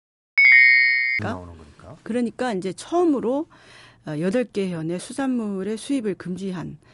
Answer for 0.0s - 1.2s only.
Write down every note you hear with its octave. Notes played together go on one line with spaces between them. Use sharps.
C#7
C7
A#6